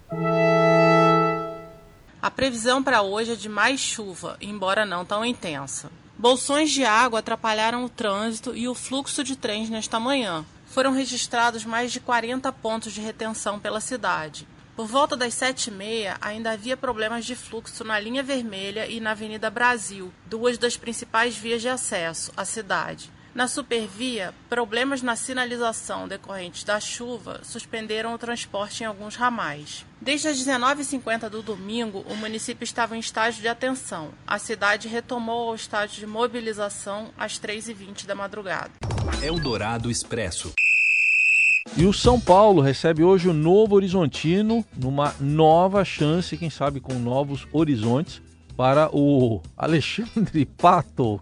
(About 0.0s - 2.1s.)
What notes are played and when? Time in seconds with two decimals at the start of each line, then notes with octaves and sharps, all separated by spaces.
0.11 E3 G#4 A4 E5